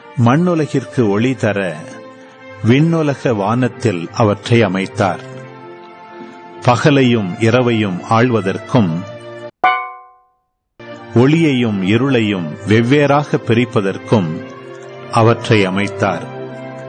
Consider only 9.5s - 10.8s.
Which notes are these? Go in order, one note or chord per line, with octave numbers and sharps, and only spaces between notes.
F#5 C6 D6